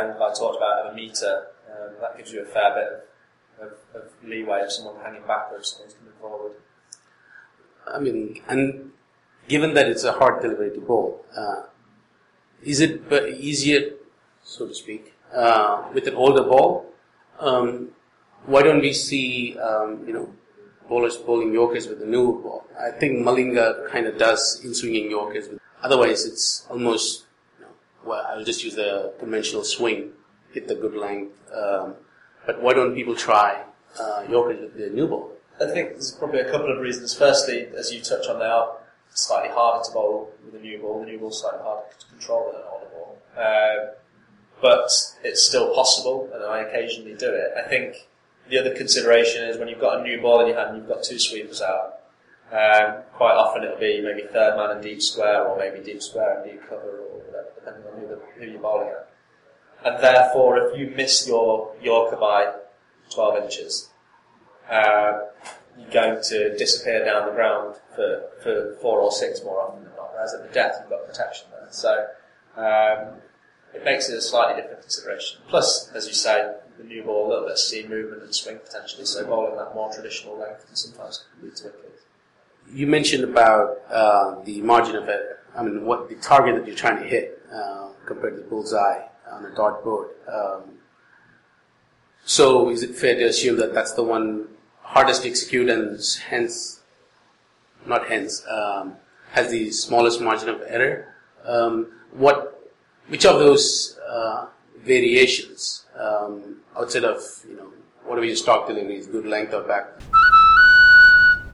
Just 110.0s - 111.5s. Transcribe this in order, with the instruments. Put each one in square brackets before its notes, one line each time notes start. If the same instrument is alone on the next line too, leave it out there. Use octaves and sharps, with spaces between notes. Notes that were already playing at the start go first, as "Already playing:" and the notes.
[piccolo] E6
F#6
E6
F#6